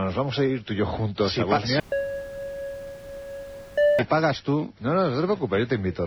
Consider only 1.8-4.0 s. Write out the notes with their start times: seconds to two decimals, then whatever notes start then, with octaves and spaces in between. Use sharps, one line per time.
1.92 C#5
3.77 D5